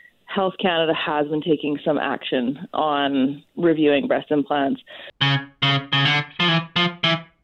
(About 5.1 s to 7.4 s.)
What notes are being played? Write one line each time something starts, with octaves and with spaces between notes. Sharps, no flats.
C#3
C#3
C#3
D3
F3
E3
F3
E3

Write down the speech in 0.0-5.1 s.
Health Canada has been taking some action on reviewing breast implants